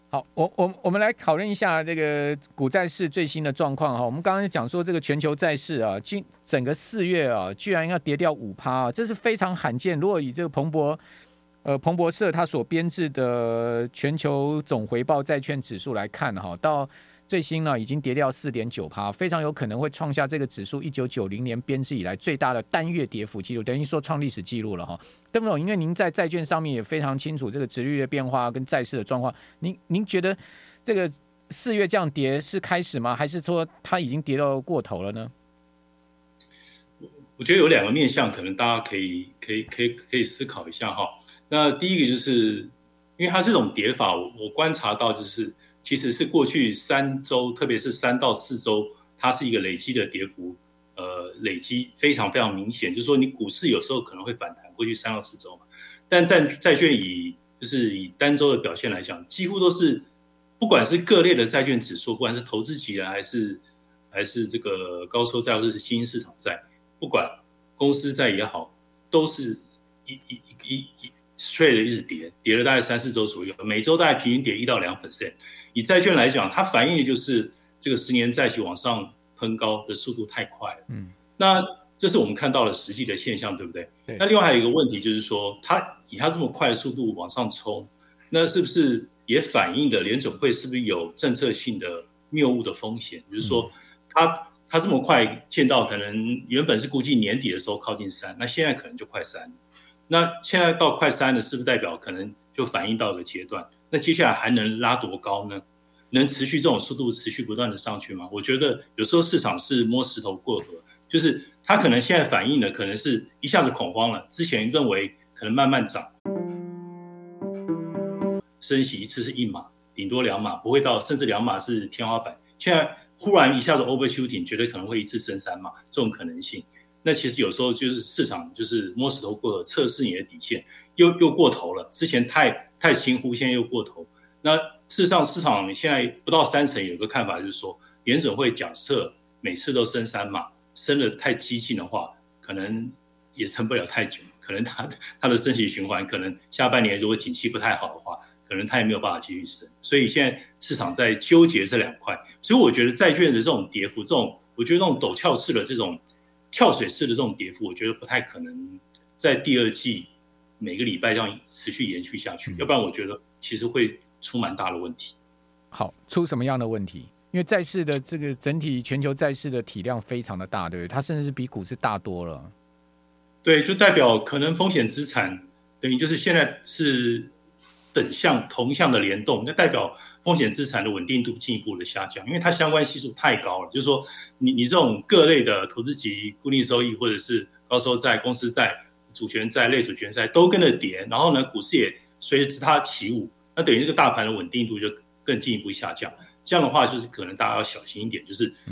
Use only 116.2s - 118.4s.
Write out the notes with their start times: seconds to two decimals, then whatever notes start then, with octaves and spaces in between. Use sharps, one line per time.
116.25 G3
116.35 F3
117.41 G3
117.68 E3
117.95 G3
118.21 G3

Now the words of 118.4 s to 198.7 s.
升息一次是一码，顶多两码，不会到甚至两码是天花板。现在忽然一下子 overshooting，绝对可能会一次升三码，这种可能性。那其实有时候就是市场就是摸石头过河，测试你的底线，又又过头了。之前太太轻忽，现在又过头。那事实上，市场现在不到三成，有个看法就是说，联准会假设每次都升三码，升的太激进的话，可能也撑不了太久。可能它它的升息循环，可能下半年如果景气不太好的话，可能它也没有办法继续升。所以现在市场在纠结这两块。所以我觉得债券的这种跌幅，这种我觉得那种陡峭式的这种。跳水式的这种跌幅，我觉得不太可能在第二季每个礼拜这样持续延续下去，嗯、要不然我觉得其实会出蛮大的问题。好，出什么样的问题？因为债市的这个整体全球债市的体量非常的大，对不对？它甚至是比股市大多了。对，就代表可能风险资产等于就是现在是。等向同向的联动，那代表风险资产的稳定度进一步的下降，因为它相关系数太高了。就是说你，你你这种各类的投资级固定收益，或者是高收债、公司债、主权债、类主权债都跟着跌，然后呢，股市也随着它起舞，那等于这个大盘的稳定度就更进一步下降。这样的话，就是可能大家要小心一点，就是